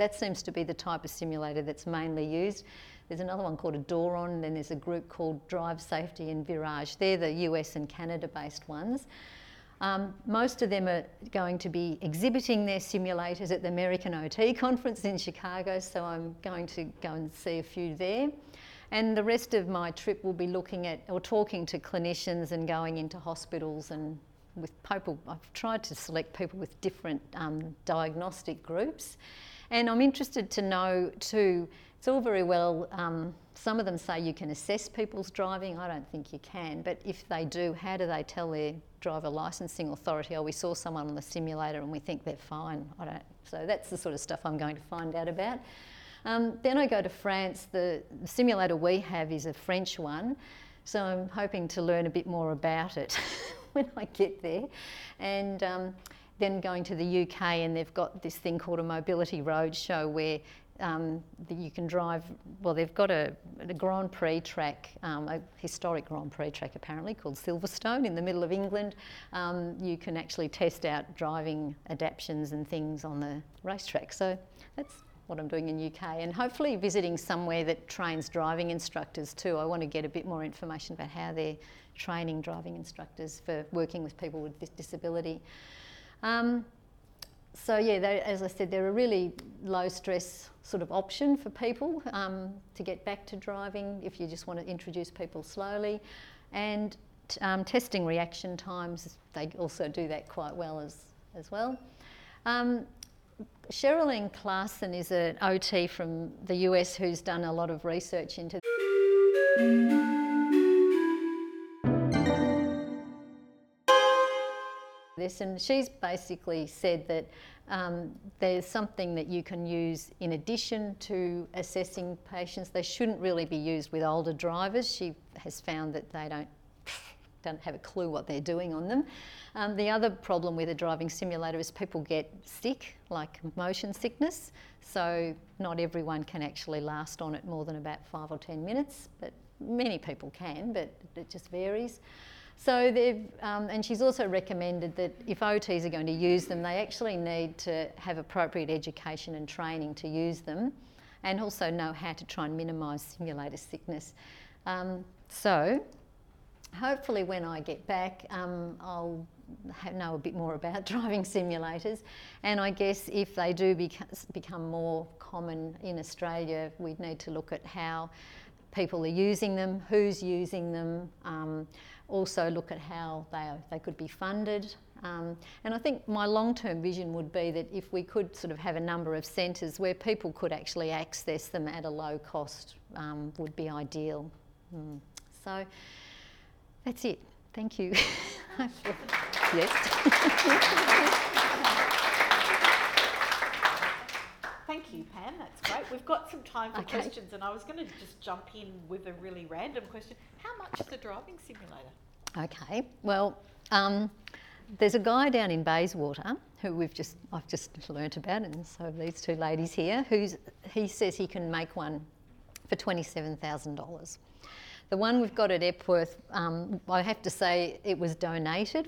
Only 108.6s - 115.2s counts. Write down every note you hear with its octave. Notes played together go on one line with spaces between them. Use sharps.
A#4
G4
C#5
A#3
D4
F#4
E4
G#2 C3 B3 D4 E4
F2 E3 A3 D4 G5 C7
B3 D4 A#6
G#4 C5